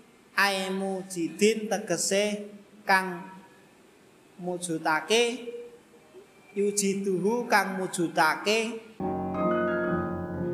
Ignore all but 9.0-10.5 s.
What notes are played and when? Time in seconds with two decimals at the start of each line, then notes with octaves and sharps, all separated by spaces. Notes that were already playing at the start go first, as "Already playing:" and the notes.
Already playing: F#1 F#2 D#3 F#3
9.34 F#2 F3 A#3 D#4 C6 D#6
9.51 D#6 F#6
9.68 F6 G#6
9.83 F#1 F2 D#3 D#6 F#6
10.34 C#3 F3